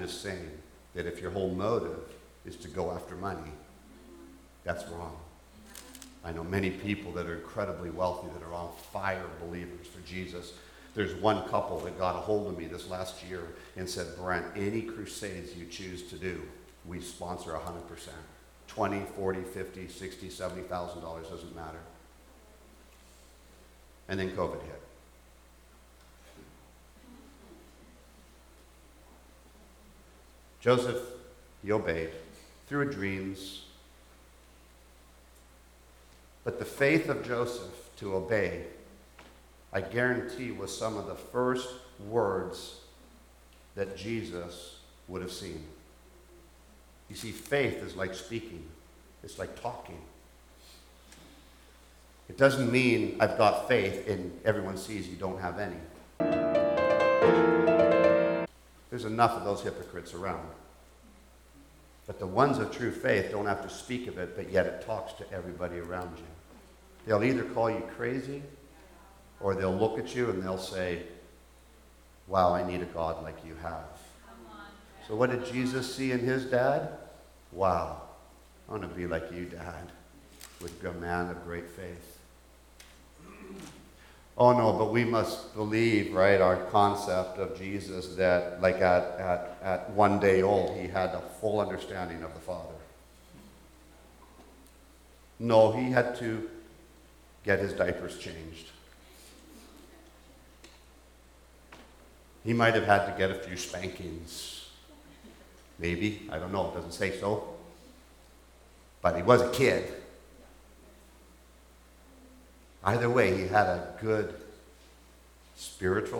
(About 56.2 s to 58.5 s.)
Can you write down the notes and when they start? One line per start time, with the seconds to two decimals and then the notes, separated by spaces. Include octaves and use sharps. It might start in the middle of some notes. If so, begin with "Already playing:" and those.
Already playing: E2 D3 F3 A#3 D4 E5
56.32 E5
56.55 D5
56.77 C5
56.90 D5
57.00 C5
57.22 F2 E3 A#3 F4 A4 A#4
57.67 E5
57.79 D5
57.91 C5
58.04 D5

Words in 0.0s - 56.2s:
just saying that if your whole motive is to go after money, that's wrong. I know many people that are incredibly wealthy that are on fire believers for Jesus there's one couple that got a hold of me this last year and said, Brent, any crusades you choose to do, we sponsor 100%. 20, 40, 50, 60, 70,000 dollars doesn't matter. And then COVID hit. Joseph, he obeyed through dreams. But the faith of Joseph to obey I guarantee was some of the first words that Jesus would have seen. You see, faith is like speaking, it's like talking. It doesn't mean I've got faith and everyone sees you don't have any.